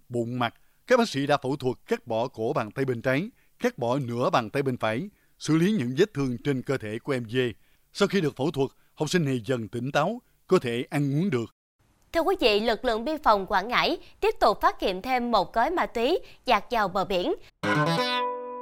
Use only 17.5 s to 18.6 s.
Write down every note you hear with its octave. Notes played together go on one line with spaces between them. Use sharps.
G2
D3
E3
B3